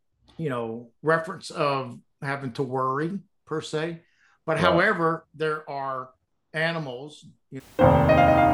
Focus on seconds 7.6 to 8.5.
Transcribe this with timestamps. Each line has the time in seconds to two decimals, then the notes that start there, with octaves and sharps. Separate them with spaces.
7.79 F1 D#2 D#3 C5
8.09 D#5
8.17 F5
8.28 D#5
8.38 F5